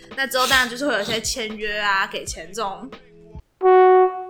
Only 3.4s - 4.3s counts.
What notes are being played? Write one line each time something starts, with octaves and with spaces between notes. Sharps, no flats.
F#4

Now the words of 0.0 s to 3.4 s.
那之后当然就是会有一些签约啊、给钱这种